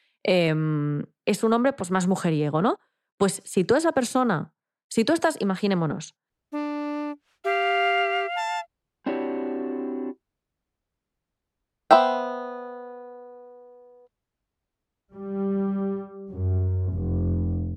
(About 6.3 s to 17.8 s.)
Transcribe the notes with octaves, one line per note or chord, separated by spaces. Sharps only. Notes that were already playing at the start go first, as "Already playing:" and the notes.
D4
G4 F5
A5
C4 D4 E4 F#4 G4 C#5
B3 C5 E5 G5
G3
F#2
F1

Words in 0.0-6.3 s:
em, es un hombre pues más mujeriego, ¿no? Pues si tú esa persona, si tú estás, imaginémonos,